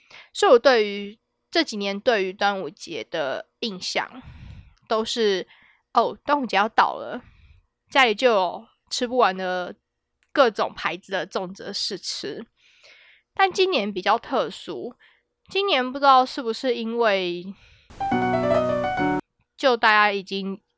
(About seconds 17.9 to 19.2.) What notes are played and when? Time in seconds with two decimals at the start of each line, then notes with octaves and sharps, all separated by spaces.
18.00 G5
18.12 B2 F#3 F#5
18.22 F#5
18.33 E5
18.43 D5
18.50 E5
18.54 D#5
18.69 D5
18.84 F#5
18.97 D3 F#3 F#5